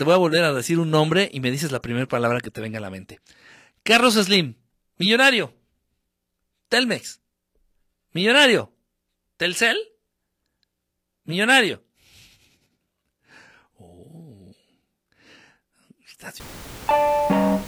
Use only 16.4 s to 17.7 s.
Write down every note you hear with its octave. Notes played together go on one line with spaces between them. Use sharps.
D5 A5
G3 C#4 B4 D#5 A#5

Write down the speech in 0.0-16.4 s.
voy a volver a decir un nombre y me dices la primera palabra que te venga a la mente. Carlos Slim. Millonario. Telmex. Millonario. Telcel. Millonario. Oh. Estás